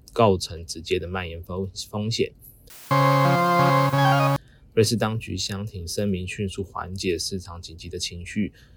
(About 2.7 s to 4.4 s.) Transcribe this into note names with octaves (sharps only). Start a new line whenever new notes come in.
C#3 C5
F3
C#3
C#3
G#5
G5
F5
D#5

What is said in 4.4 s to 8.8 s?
瑞士当局相挺声明，迅速缓解市场紧急的情绪。